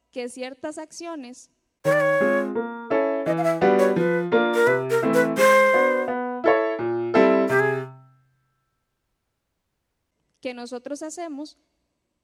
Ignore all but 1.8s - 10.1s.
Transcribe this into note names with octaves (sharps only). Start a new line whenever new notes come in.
D#3 C#5
D5
C#5
G#3 C4 F4
A#3
C#4 E4 A4
E3 D#5
F5
E5
G3 B3 D4 F#4
C#5
F3 B4
A#3 D4 F4
A#4
C3 B4
A#4
E3 A3 C4 E4
B4
G#3 C5
B3 D4 F#4
B3
E4 A4 C#5
A#2
G3 C4 E4 A4
C3 G4
G#4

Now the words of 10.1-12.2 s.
que nosotros hacemos